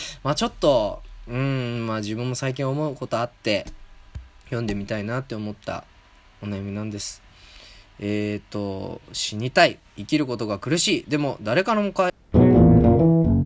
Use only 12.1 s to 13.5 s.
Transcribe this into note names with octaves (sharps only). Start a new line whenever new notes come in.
G#2 B2 F3 F#3
A1 E2 A#2
F#1 A#2
E3
F#1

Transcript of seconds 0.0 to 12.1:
まあちょっと、うん、まあ自分も最近思うことあって、読んでみたいなって思ったお悩みなんです。えっ、ー、と、死にたい。生きることが苦しい。でも、誰からも